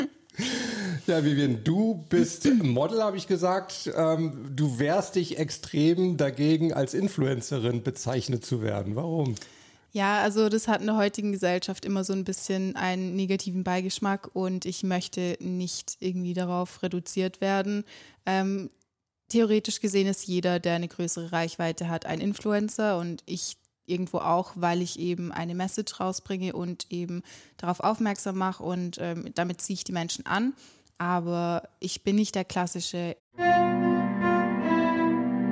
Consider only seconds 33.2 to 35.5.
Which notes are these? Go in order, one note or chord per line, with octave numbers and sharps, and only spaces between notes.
B2 G3 A#3 F4
F4
F4
E4
B2 G3 A#3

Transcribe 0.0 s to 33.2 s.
Ja, Vivian, du bist Model, habe ich gesagt. Ähm, du wehrst dich extrem dagegen, als Influencerin bezeichnet zu werden. Warum? Ja, also das hat in der heutigen Gesellschaft immer so ein bisschen einen negativen Beigeschmack und ich möchte nicht irgendwie darauf reduziert werden. Ähm, theoretisch gesehen ist jeder, der eine größere Reichweite hat, ein Influencer und ich irgendwo auch, weil ich eben eine Message rausbringe und eben darauf aufmerksam mache und ähm, damit ziehe ich die Menschen an. Aber ich bin nicht der klassische